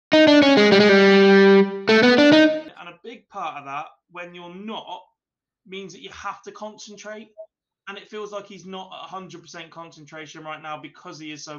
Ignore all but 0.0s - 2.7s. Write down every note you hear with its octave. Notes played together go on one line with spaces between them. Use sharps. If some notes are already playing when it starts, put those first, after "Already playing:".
D#4
D4
C#4
G#3
G3
G#3
G3
A3
B3
D4
D#4